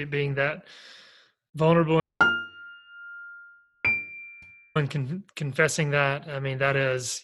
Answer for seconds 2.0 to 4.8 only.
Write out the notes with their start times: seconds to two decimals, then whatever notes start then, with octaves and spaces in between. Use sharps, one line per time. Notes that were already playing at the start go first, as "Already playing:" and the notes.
2.21 F6
3.85 D7